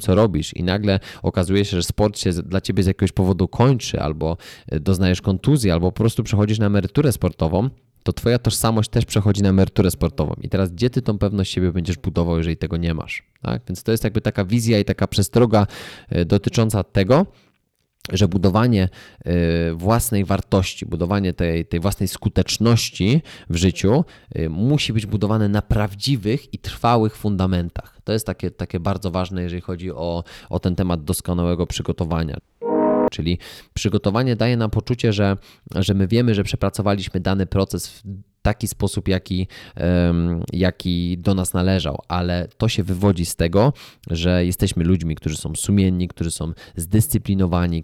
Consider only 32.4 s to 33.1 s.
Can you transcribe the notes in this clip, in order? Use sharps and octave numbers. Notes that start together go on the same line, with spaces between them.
D#3 G#3 B3 D#4 A#4